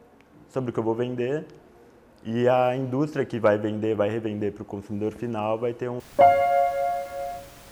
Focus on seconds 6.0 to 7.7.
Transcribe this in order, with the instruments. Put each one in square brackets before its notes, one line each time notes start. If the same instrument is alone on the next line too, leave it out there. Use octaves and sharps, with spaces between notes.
[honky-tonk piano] C#5 F5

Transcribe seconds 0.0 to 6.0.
sobre o que eu vou vender e a indústria que vai vender, vai revender para o consumidor final, vai ter um